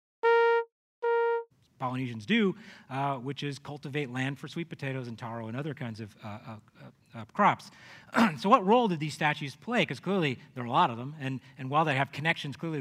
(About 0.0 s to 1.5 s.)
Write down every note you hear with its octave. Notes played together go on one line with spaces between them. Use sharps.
A#4
A#4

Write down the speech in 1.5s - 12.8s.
Polynesians do, uh, which is cultivate land for sweet potatoes and taro and other kinds of uh, uh, uh crops. so, what role did these statues play? Because clearly there are a lot of them, and, and while they have connections clearly